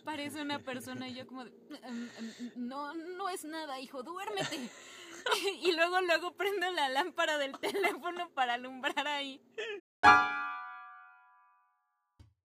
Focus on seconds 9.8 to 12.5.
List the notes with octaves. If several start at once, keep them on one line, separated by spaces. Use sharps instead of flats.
F#5 G#5 B5 D6 F6